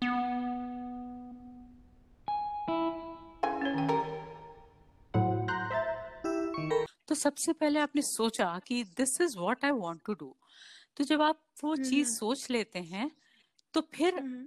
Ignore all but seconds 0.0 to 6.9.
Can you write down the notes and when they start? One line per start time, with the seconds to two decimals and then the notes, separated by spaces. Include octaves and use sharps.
0.02 B3
2.28 G#5
2.68 E4
3.43 C#3 E3 G#5
3.61 C#4 C#5
3.74 D#3 G5
3.89 G3 A#4
5.14 A2 F#3 C5 F#5
5.48 A#5 C6 F#6 G6 A#6
5.71 C5 E5 A#5 G6 A6
6.24 E4 G4 E5
6.54 D#3 C#6
6.70 A4 A#4 G5 A#5 B5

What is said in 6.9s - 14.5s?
तो सबसे पहले आपने सोचा कि this is what I want to do तो जब आप वो चीज़ सोच लेते हैं तो फिर